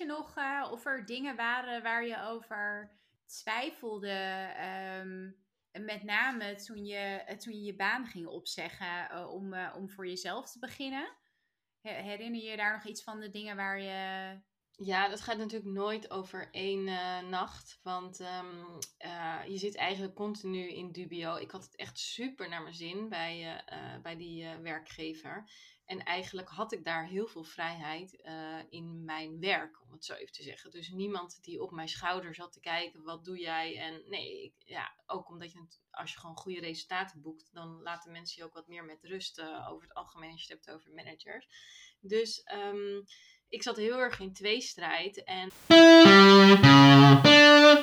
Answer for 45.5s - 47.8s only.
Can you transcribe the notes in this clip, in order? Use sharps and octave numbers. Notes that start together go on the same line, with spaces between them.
E4
G3
C#3
D4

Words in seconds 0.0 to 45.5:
nog uh, of er dingen waren waar je over twijfelde? Um, met name toen je, toen je je baan ging opzeggen om, om voor jezelf te beginnen. Herinner je daar nog iets van de dingen waar je ja, dat gaat natuurlijk nooit over één uh, nacht. Want um, uh, je zit eigenlijk continu in dubio. Ik had het echt super naar mijn zin bij, uh, bij die werkgever. En eigenlijk had ik daar heel veel vrijheid in mijn werk, om het zo even te zeggen. Dus niemand die op mijn schouder zat te kijken, wat doe jij? En nee, ik, ja, ook omdat je, als je gewoon goede resultaten boekt, dan laten mensen je ook wat meer met rust over het algemeen als je het hebt over managers. Dus... Um, ik zat heel erg in tweestrijd. En,